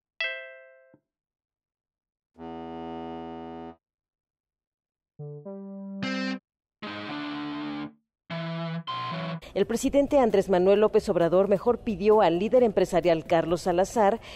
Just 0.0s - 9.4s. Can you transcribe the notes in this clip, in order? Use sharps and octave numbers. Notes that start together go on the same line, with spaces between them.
C5 E5
E2
D3
G3
C4
G#3 D#4
D2 D4
E3
B2 C6
E3 F#3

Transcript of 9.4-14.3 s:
el presidente Andrés Manuel López Obrador mejor pidió al líder empresarial Carlos Salazar